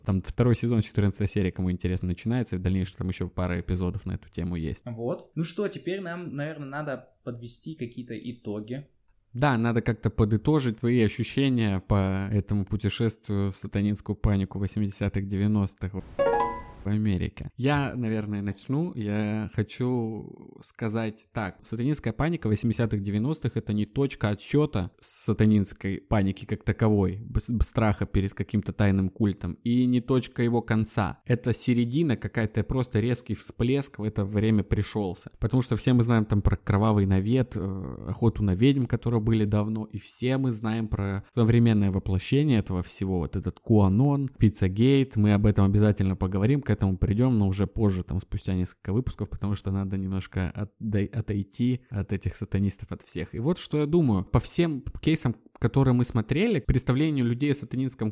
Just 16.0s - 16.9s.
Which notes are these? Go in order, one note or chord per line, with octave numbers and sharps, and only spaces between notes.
C#5
A#4
G#5
B5